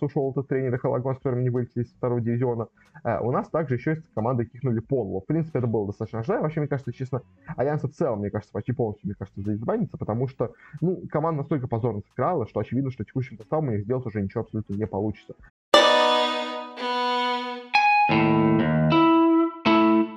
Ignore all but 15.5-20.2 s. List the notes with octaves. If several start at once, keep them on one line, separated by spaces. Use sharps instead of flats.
B3 D#4 D5
B3
G#5
D#2 A2
D#2
E4
A3 E4